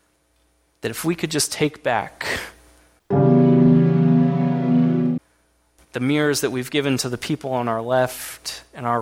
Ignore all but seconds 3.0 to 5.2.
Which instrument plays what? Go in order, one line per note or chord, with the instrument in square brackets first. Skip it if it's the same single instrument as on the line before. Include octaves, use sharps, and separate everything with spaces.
[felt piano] C#3 G3 [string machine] E3 F#3 B3